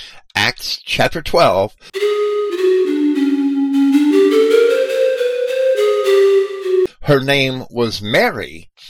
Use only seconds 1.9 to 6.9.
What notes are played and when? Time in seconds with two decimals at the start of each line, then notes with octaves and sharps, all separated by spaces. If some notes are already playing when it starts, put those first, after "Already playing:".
1.94 G4
1.99 G#4
2.51 F4
2.57 F#4
2.86 D4
3.15 C#4
3.73 C#4
3.92 D4
4.12 G4
4.31 A4
4.50 A#4
4.69 C5
4.88 C5
5.17 B4
5.47 C5
5.76 G#4
6.04 G4
6.63 F#4